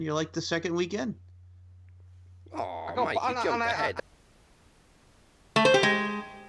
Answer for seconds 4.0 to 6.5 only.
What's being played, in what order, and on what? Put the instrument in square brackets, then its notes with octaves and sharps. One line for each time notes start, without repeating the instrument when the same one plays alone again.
[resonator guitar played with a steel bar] A3
C5
G4
G#3